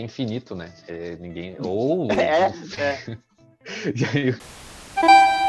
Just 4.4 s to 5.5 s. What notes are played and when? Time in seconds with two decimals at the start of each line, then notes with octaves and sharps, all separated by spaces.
4.97 G5
5.03 E4
5.08 G5